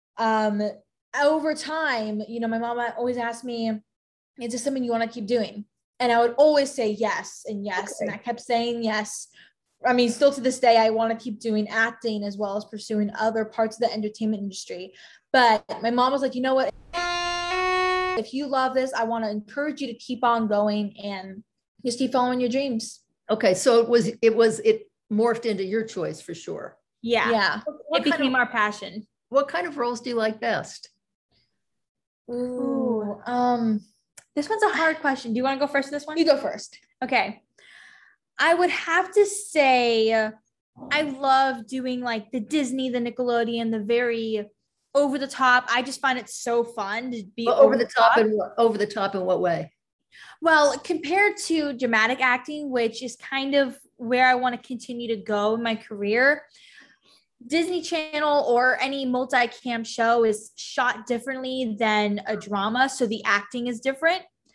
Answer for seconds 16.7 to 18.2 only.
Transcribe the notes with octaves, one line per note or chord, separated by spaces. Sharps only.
F4
F#4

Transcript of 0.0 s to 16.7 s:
um over time, you know, my mom always asked me, is this something you want to keep doing? And I would always say yes and yes. Okay. And I kept saying yes I mean, still to this day, I want to keep doing acting as well as pursuing other parts of the entertainment industry. But my mom was like, you know what?